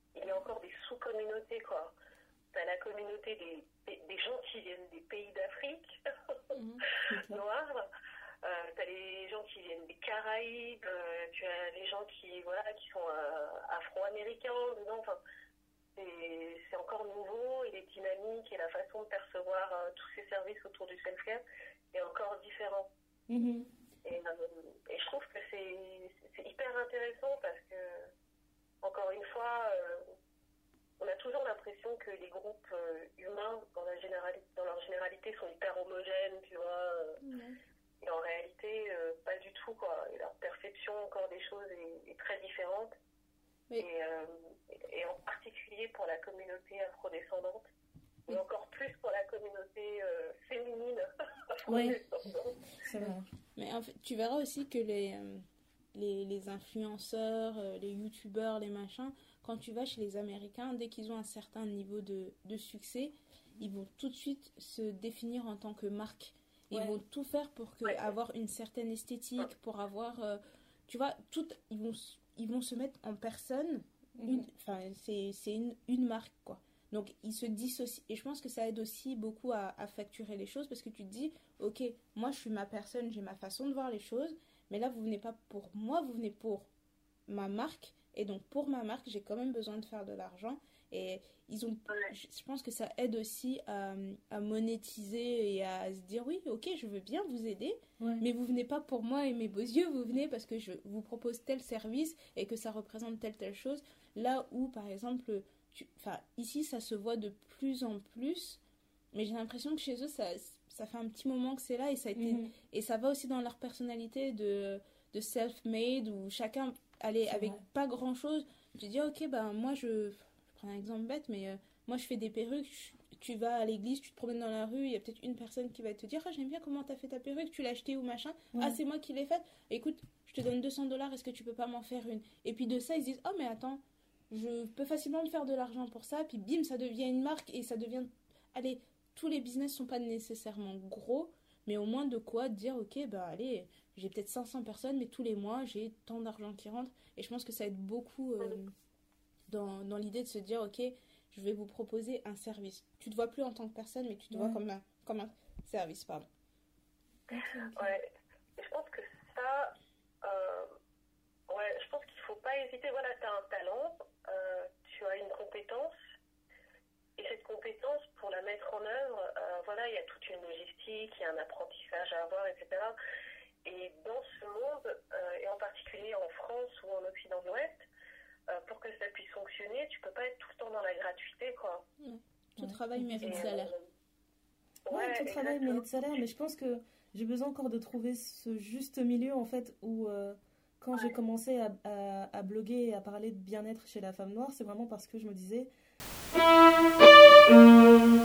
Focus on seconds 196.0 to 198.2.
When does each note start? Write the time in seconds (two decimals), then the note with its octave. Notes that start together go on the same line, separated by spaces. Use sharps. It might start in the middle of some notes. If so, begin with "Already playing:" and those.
196.35 E4
197.01 D5
197.49 A#3